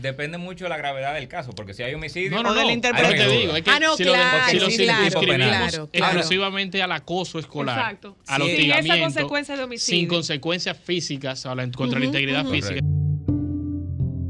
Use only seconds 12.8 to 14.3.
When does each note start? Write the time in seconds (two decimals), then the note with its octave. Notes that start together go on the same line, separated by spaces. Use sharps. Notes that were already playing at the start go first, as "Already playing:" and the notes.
Already playing: F#2 D3
13.28 F2 C3 D4
14.00 F2 C3